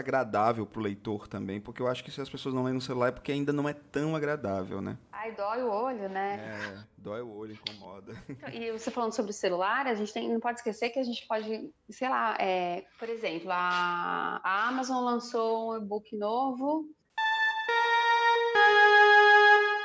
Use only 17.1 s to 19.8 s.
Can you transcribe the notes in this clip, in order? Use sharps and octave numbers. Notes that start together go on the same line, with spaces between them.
A5
A#4
G#4